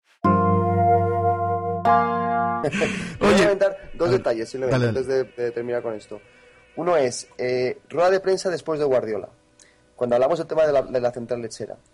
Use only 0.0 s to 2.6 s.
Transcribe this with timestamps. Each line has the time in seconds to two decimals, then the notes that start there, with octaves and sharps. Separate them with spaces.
0.24 G2 F3 F4 A#4 F5
1.85 A#3 F5 G#5 C6